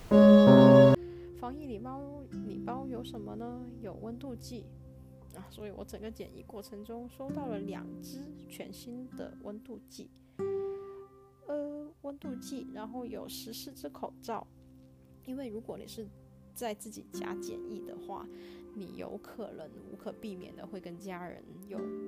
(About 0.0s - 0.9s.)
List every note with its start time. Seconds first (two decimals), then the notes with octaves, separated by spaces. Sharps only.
0.10 G#3 C#5
0.47 C3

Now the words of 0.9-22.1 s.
防疫礼包礼包有什么呢？有温度计。啊，所以我整个检疫过程中收到了两支全新的温度计，呃，温度计，然后有十四只口罩，因为如果你是在自己家检疫的话，你有可能无可避免的会跟家人有